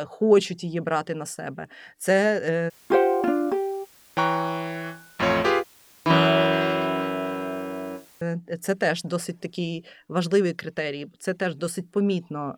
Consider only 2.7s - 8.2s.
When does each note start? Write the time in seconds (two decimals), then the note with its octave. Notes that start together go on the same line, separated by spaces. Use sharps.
2.90 F4 G4 C5 F#5
3.24 D4 F4
3.52 G4
4.17 E3 C#5 G5 A#5 C#6 F#6
5.19 A1 F2 A3 F4 C#5
5.44 F4 G4 G#4 B4 F5
6.06 F#2 E3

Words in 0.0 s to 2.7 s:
хочуть її брати на себе. Це,